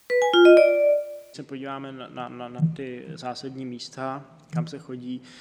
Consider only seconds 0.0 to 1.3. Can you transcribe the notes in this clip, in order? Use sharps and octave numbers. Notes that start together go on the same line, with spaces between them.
B4
G#5
F4
D#5
D5